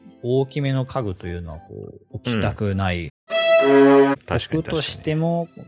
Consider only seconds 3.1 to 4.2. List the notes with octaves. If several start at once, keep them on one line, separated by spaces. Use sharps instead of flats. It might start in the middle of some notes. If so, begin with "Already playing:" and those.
E5
C#3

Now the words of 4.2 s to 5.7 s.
確かにとしても